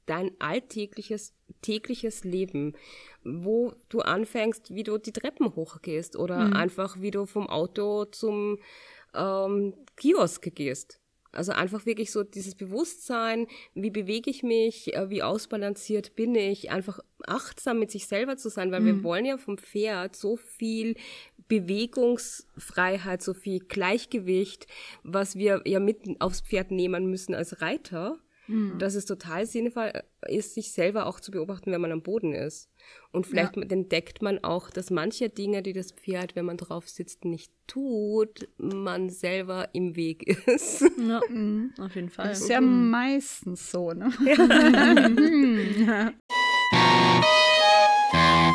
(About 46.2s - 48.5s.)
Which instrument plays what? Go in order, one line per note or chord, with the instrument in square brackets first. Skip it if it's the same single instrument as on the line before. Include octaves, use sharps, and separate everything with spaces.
[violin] B5
[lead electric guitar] B2 F3 [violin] A#5 C#6
[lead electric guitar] D#5 [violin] B5 D#6
[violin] G#5
[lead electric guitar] E2 [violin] C6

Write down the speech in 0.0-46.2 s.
dein alltägliches, tägliches Leben, wo du anfängst, wie du die Treppen hochgehst oder mhm. einfach wie du vom Auto zum ähm, Kiosk gehst. Also einfach wirklich so dieses Bewusstsein, wie bewege ich mich, äh, wie ausbalanciert bin ich, einfach achtsam mit sich selber zu sein, weil mhm. wir wollen ja vom Pferd so viel Bewegungsfreiheit, so viel Gleichgewicht, was wir ja mit aufs Pferd nehmen müssen als Reiter mhm. dass es total sinnvoll ist, sich selber auch zu beobachten, wenn man am Boden ist. Und vielleicht ja. entdeckt man auch, dass manche Dinge, die das Pferd, wenn man drauf sitzt, nicht tut, man selber im Weg ist. Ja, mhm, auf jeden Fall. Das ist ja meistens so, ne? ja.